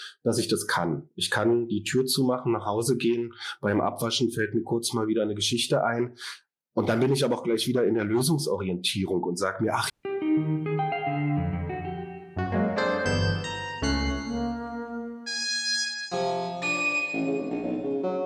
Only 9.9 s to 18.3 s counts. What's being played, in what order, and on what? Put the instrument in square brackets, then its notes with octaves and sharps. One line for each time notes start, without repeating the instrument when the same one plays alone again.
[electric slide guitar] G4
D#4
D#3
G#4
G5
F5
D3
F2
F2
F#4
G4
[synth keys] F#2 F#4
F#3 G#3 A#3
C4 D4 G#4 A4 C5 D5
G1 E2 B3 G6 E7
A#5
C#2 A3 C#4 F#6 C7
[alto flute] A#3
[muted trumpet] G#5
[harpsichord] C3 F3
[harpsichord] D4 [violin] D#7
[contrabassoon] A1
C#3
F1
A#1
B1
C#3
F#3